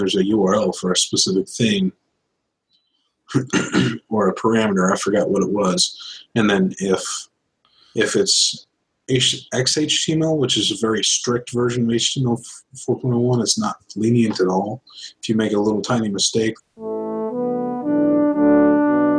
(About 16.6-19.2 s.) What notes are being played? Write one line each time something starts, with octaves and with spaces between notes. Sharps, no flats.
A1 A2 E3 A3
D2 D3 F#3 B3
B1 A2 E3 D4
D2 D3 F#3 D4
B1 B2 F#3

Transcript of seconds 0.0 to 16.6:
there's a URL for a specific thing or a parameter. I forgot what it was. And then if if it's XHTML, which is a very strict version of HTML 4.01, it's not lenient at all. If you make a little tiny mistake,